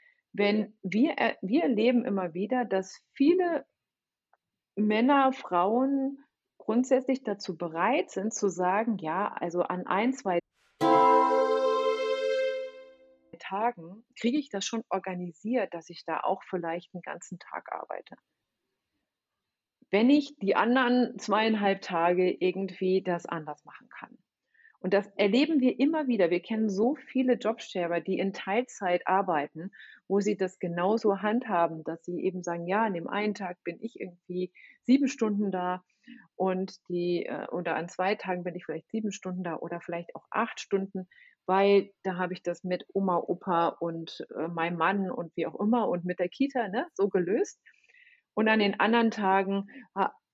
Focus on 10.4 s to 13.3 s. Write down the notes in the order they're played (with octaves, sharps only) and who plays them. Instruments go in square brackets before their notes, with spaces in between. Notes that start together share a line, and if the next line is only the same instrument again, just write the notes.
[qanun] C4 E4 F5 [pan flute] A4 [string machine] C5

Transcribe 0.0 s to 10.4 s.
wenn wir, wir erleben immer wieder, dass viele Männer, Frauen grundsätzlich dazu bereit sind zu sagen, ja, also an ein, zwei